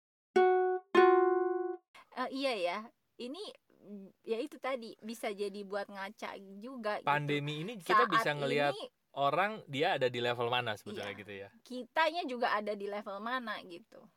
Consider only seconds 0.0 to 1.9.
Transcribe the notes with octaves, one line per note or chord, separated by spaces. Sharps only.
F#4
F4 F#4